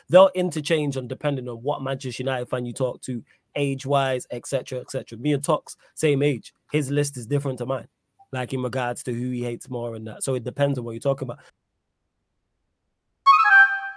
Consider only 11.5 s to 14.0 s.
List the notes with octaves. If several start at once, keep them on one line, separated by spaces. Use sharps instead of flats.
C#6
D#6
E6
G#5
G5